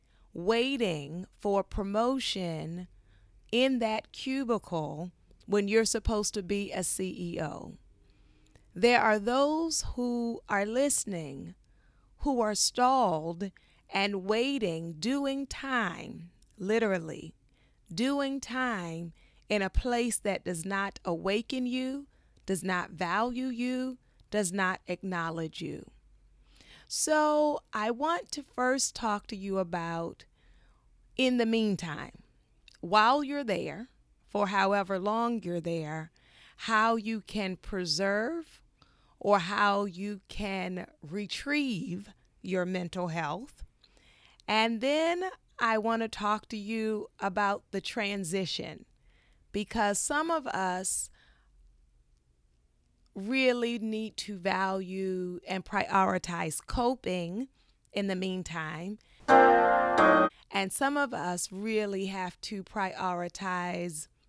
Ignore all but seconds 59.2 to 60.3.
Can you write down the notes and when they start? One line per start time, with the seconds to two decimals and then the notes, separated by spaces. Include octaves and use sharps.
59.28 F3 A#3 C4 D4
59.98 A2 F#3 D#4 D#5